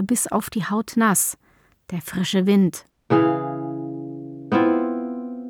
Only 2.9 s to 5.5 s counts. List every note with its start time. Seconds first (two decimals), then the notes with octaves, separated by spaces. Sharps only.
3.10 C#3 E3 G#4 F5
4.52 B3 C4 E4 F4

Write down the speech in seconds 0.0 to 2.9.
bis auf die Haut nass. Der frische Wind